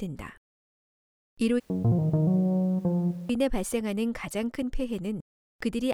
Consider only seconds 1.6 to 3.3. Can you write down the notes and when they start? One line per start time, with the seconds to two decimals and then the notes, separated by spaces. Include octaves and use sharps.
1.70 F#2
1.84 A#2
1.92 F3
1.98 D#3
2.13 D#3
2.27 F#3
2.85 F3